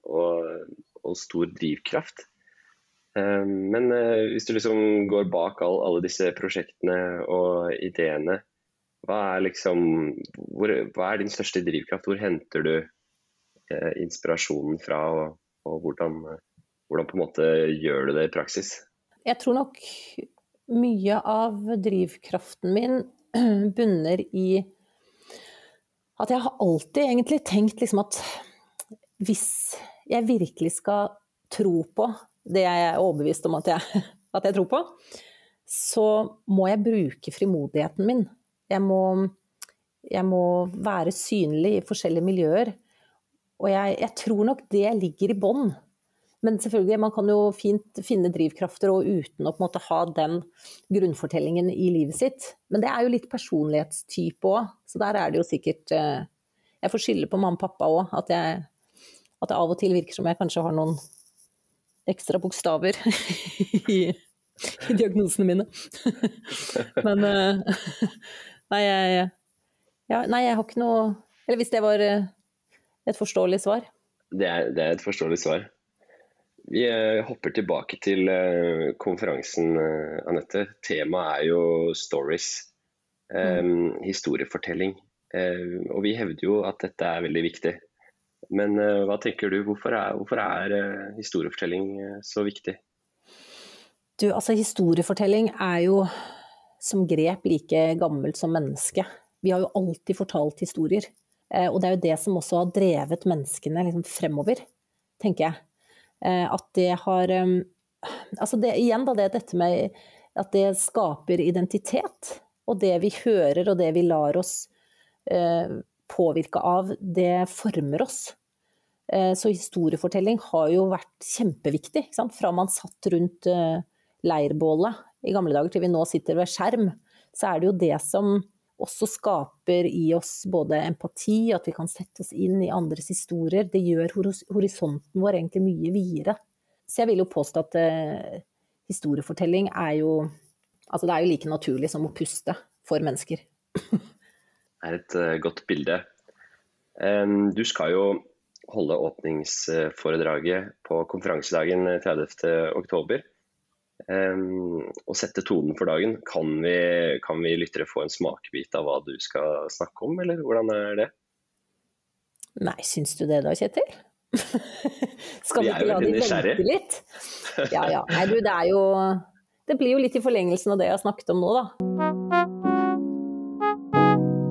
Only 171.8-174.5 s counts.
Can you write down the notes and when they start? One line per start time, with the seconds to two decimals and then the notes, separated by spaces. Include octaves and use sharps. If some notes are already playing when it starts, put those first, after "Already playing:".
Already playing: F#3 B3
171.99 D#4
172.31 F4
172.64 G#3 C#4 F4 F#4
173.61 G#4
173.93 C#3 F#3 B3 D#4 G#4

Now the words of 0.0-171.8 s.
og, og, stor drivkraft. Um, men uh, hvis du liksom går bak alle disse prosjektene og ideene, hva er, liksom, hvor, hva er din største drivkraft? Hvor henter du uh, inspirasjonen fra, og, og hvordan, hvordan, på en måte gjør du det i praksis? Jeg tror nok mye av drivkraften min bunner i at jeg har alltid egentlig tenkt liksom at hvis jeg virkelig skal tro på det jeg er overbevist om at jeg, at jeg tror på, så må jeg bruke frimodigheten min. Jeg må, jeg må være synlig i forskjellige miljøer. Og jeg, jeg tror nok det ligger i bånn. Men selvfølgelig, man kan jo fint finne drivkrafter og uten å på en måte ha den grunnfortellingen i livet sitt. Men det er jo litt personlighetstype òg, så der er det jo sikkert eh, Jeg får skylde på mamma og pappa òg, at, at det av og til virker som jeg kanskje har noen ekstra bokstaver i, i, diagnosene mine. Men uh, nei, jeg, ja, nei, jeg har ikke noe Eller hvis det var uh, et forståelig svar? Det er, det er et forståelig svar. Vi uh, hopper tilbake til konferansen, Anette. Temaet er jo stories. Um, historiefortelling. og vi hevder jo at dette er veldig viktig. Men hva tenker du, hvorfor er, hvorfor er historiefortelling så viktig? Du, altså historiefortelling er jo som grep like gammelt som menneske. Vi har jo alltid fortalt historier. og det er jo det som også har drevet menneskene liksom fremover, tenker jeg. At det har Altså det, igjen da, det dette med at det skaper identitet. Og det vi hører og det vi lar oss påvirke av, det former oss. Eh, så historiefortelling har jo vært kjempeviktig. Fra man satt rundt eh, leirbålet i gamle dager til vi nå sitter ved skjerm, så er det jo det som også skaper i oss både empati, at vi kan sette oss inn i andres historier. Det gjør horisonten vår egentlig mye videre. Så jeg vil jo påstå at eh, historiefortelling er jo Altså det er jo like naturlig som å puste for mennesker. det er et uh, godt bilde. Um, du skal jo holde åpningsforedraget på konferansedagen 30.10. og sette tonen for dagen. Kan vi, kan vi lyttere få en smakebit av hva du skal snakke om, eller hvordan er det? Nei, syns du det da, Kjetil? skal vi, vi ikke la de vente litt? Ja ja. Nei, du, det er jo Det blir jo litt i forlengelsen av det jeg har snakket om nå, da.